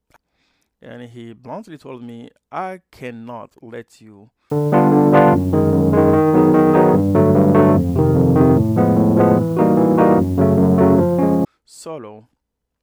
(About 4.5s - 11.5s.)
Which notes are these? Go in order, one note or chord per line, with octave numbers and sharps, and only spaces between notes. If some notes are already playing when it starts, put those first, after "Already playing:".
D3
G3 B3 D4 F4
D3
G3 B3 D4 F4
F#2
D#3 G#3
F#2
D#3 G#3
D#3
F#3 B3 D#4 G#4
D#3
F#3 B3 D#4 G#4
G2
D3 F#3 A3
G2
D3 F#3 A3
F2
C3 D#3
F2
C3 D#3
A2
F3 G#3 B3
A2
F3 G#3 B3
E3
G3 A#3 D#4 F#4
E3
G3 A#3 D#4 F#4
F#2
C#3 F#3 A3
F#2
C#3 F#3 A3
F3
G#3 C#4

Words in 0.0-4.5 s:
And he bluntly told me, "I cannot let you